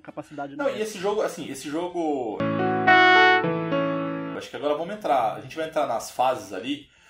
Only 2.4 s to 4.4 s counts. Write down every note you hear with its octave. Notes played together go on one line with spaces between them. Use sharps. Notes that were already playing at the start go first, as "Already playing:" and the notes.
Already playing: A2 E3 C#4
F#4
E4 F#4
A4
E3
C#4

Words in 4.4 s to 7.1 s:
Acho que agora vamos entrar. A gente vai entrar nas fases ali.